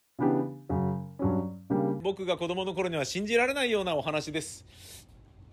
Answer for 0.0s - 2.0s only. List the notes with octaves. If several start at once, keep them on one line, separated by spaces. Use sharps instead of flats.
C#3 E3 B3 D4 G4
F#2 C#3 F#3
G2 F#3 C#4
C#3 G3 A#3 D4 G4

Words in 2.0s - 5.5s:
僕が子供の頃には信じられないようなお話です。